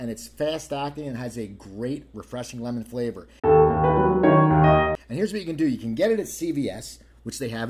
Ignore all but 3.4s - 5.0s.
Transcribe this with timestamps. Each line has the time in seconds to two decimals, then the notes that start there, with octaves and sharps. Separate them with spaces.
3.44 D#2 A4
3.70 D#2
3.84 B4
3.97 F#3
4.23 D#3 C#5
4.50 D#2
4.64 D#5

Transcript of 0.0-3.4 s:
and it's fast acting and has a great, refreshing lemon flavor.